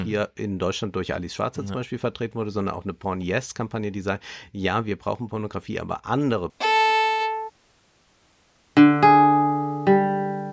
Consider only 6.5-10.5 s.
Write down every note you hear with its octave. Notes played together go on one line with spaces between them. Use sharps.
A4
D3
G#4
G3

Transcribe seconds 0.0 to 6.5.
hier in Deutschland durch Alice Schwarzer ja. zum Beispiel vertreten wurde, sondern auch eine Porn-Yes-Kampagne, die sagt, ja, wir brauchen Pornografie, aber andere